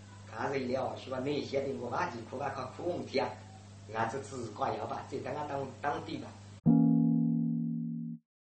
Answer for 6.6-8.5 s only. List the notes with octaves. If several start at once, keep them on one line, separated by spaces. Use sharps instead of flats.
E3 A#3 C4 C#4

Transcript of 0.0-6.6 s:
看人了，是吧？那些的我把几苦啊靠苦问题啊，俺这只挂腰吧，就等俺当当地吧，